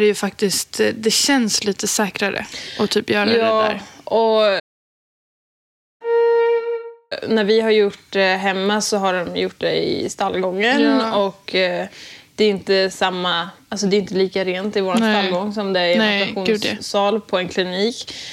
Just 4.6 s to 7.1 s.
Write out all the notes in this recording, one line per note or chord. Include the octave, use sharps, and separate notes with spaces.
A#4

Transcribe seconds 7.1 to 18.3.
när vi har gjort det hemma så har de gjort det i stallgången. Ja. Och eh, det är inte samma, alltså det är inte lika rent i vår stallgång som det är i en ja. operationssal på en klinik.